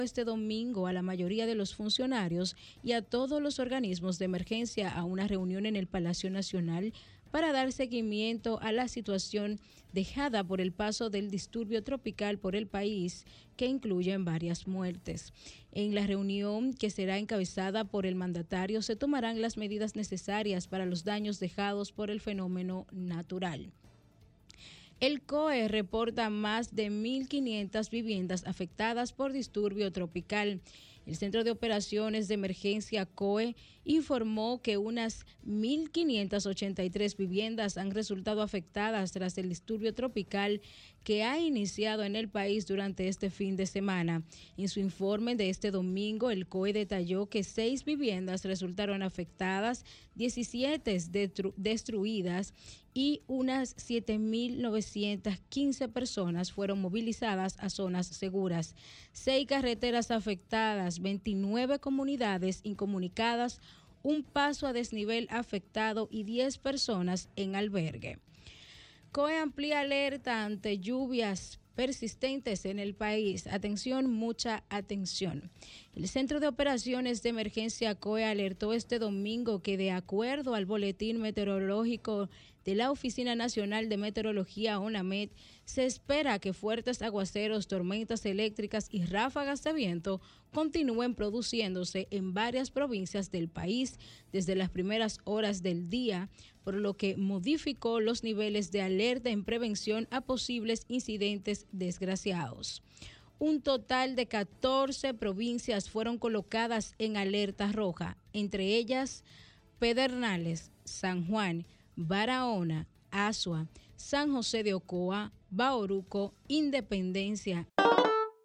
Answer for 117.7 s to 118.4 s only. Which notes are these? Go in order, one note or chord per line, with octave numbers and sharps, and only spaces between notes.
G4
A#4
F#4
B4
A4